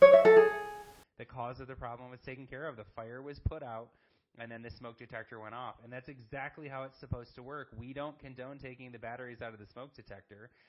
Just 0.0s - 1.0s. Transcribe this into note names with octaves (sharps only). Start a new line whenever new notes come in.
C#5
E5
A4
G#4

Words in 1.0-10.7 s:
the cause of the problem was taken care of. The fire was put out, and then the smoke detector went off. And that's exactly how it's supposed to work. We don't condone taking the batteries out of the smoke detector.